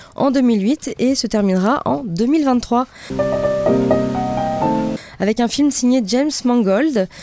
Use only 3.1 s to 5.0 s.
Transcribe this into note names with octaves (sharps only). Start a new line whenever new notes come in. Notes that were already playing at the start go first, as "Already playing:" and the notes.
Already playing: C3 G3 C4
D5
D#5
D5
C3 G3 A#3 D#5
D#5
F#5
G5
D#3 A3 C4 A5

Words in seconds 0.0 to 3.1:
en 2008 et se terminera en 2023